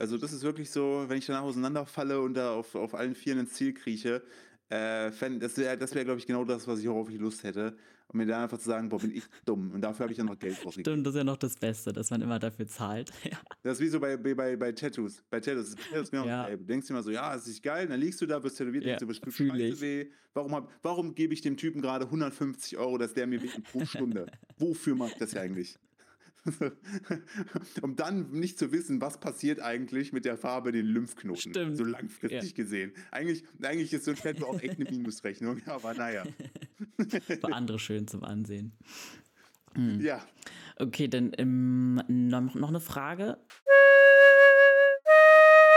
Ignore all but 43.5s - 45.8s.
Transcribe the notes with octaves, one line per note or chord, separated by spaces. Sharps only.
C#5
D#5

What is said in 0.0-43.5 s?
Also, das ist wirklich so, wenn ich danach auseinanderfalle und da auf, auf allen Vieren ins Ziel krieche, äh, das wäre, das wär, glaube ich, genau das, was ich worauf ich Lust hätte. Und mir dann einfach zu sagen, boah, bin ich dumm. Und dafür habe ich ja noch Geld ausgegeben. Stimmt, das ist ja noch das Beste, dass man immer dafür zahlt. Das ist wie so bei, bei, bei Tattoos. Bei Tattoos, Tattoos genau ja. Du denkst immer so, ja, es ist geil, dann liegst du da, wirst tätowiert, ja, denkst du, bestimmt scheiße weh. Warum, warum gebe ich dem Typen gerade 150 Euro, dass der mir weht pro Stunde? Wofür macht das ja eigentlich? um dann nicht zu wissen, was passiert eigentlich mit der Farbe den Lymphknoten. Stimmt. So langfristig ja. gesehen. Eigentlich, eigentlich ist so ein Tattoo auch echt eine Minusrechnung, aber naja. Für andere schön zum Ansehen. Hm. Ja. Okay, dann ähm, noch, noch eine Frage.